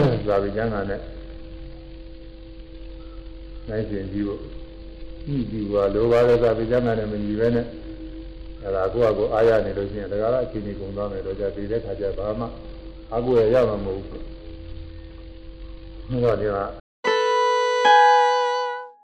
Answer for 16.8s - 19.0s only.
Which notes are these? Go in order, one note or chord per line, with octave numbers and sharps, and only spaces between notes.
A4 B4 B5
G#5 G6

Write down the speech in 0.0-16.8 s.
သာဝိကျမ်းကနဲ့နိုင်ရှင်ကြည့်ဖို့ကြည့်ပြီးပါလိုပါလေသာဝိကျမ်းကနဲ့မညီပဲနဲ့အဲ့ဒါကိုယ့်အကိုအားရနေလို့ရှိရင်ဒါကလည်းအချိန်ကြီးကုန်သွားမယ်တော့じゃဒီတဲ့ခါကျဘာမှအကူရရမှာမဟုတ်ဘူး။ဒါတော့ဒီက